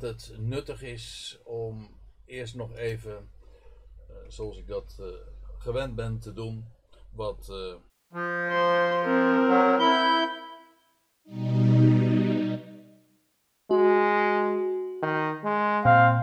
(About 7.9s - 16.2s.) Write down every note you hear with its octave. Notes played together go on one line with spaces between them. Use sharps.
F3
C5 C6
C4 A#4
F#3
E4 G6
B2 G3 D#4
G#3 F#4
D#3
G#3
A#2 C4 F5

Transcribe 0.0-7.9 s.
het nuttig is om eerst nog even, eh, zoals ik dat uh, gewend ben te doen, wat uh,